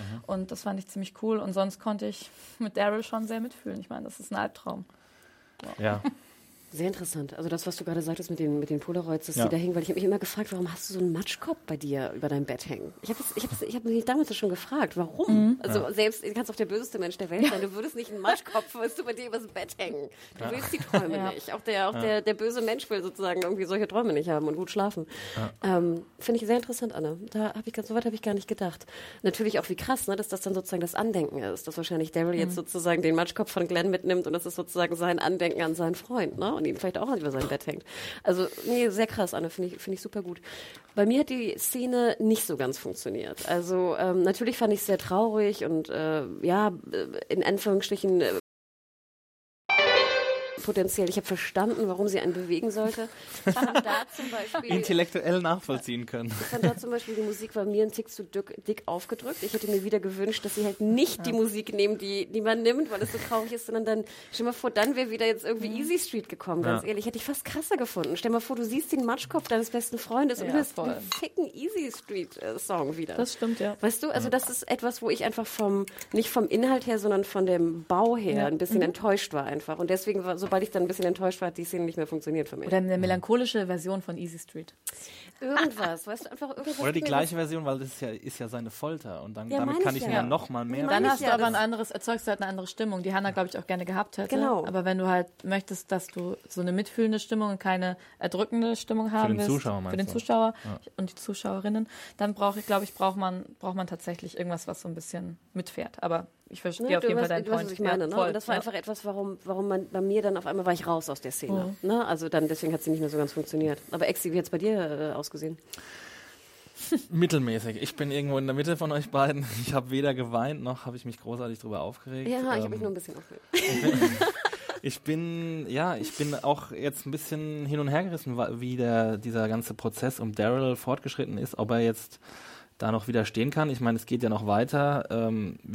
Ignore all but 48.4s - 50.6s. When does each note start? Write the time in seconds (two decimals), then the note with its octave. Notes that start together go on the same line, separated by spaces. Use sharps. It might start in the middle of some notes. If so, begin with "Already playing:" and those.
49.70 G5
49.79 D5
49.87 B4
49.96 C5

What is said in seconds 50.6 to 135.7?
potenziell, ich habe verstanden, warum sie einen bewegen sollte. Ich fand da zum Beispiel, Intellektuell nachvollziehen können. ich fand da zum Beispiel die Musik war mir ein Tick zu dick, dick aufgedrückt. Ich hätte mir wieder gewünscht, dass sie halt nicht die Musik nehmen, die, die man nimmt, weil es so traurig ist, sondern dann, stell mal vor, dann wäre wieder jetzt irgendwie Easy Street gekommen, ganz Ja. ehrlich. Hätte ich fast krasser gefunden. Stell mal vor, du siehst den Matschkopf deines besten Freundes und Ja, du hörst voll. einen ficken Easy Street äh, Song wieder. Das stimmt, ja. Weißt du, also das ist etwas, wo ich einfach vom, nicht vom Inhalt her, sondern von dem Bau her Ja. ein bisschen Mhm. enttäuscht war einfach. Und deswegen, war, sobald ich dann ein bisschen enttäuscht war, hat die Szene nicht mehr funktioniert für mich. Oder eine melancholische Version von Easy Street. Irgendwas, weißt du, einfach irgendwas. Oder die gleiche Version, weil das ist ja, ist ja seine Folter und dann Ja, damit kann ich ich ja. mir noch mal mehr. Ja, Dann hast du ja, aber ein anderes, erzeugst du halt eine andere Stimmung, die Hannah, glaube ich, auch gerne gehabt hätte. Genau. Aber wenn du halt möchtest, dass du so eine mitfühlende Stimmung und keine erdrückende Stimmung haben den willst, Zuschauer meinst für den? Zuschauer und die Zuschauerinnen, dann brauche ich, glaube ich, braucht man, braucht man tatsächlich irgendwas, was so ein bisschen mitfährt. Aber ich verstehe Ne, auf jeden du Fall deinen Point. was ich meine, Ja, ne? voll, das war ja. einfach etwas, warum, warum man bei mir dann auf einmal war ich raus aus der Szene. Ne? Also dann, deswegen hat sie nicht mehr so ganz funktioniert. Aber Exi, wie hat's bei dir äh, ausgesehen? Mittelmäßig. Ich bin irgendwo in der Mitte von euch beiden. Ich habe weder geweint noch habe ich mich großartig drüber aufgeregt. Ja, ich habe Ähm, mich nur ein bisschen aufgeregt. Ich bin, ja, ich bin auch jetzt ein bisschen hin und her gerissen, wie der, dieser ganze Prozess um Daryl fortgeschritten ist, ob er jetzt da noch widerstehen kann. Ich meine, es geht ja noch weiter. Ähm,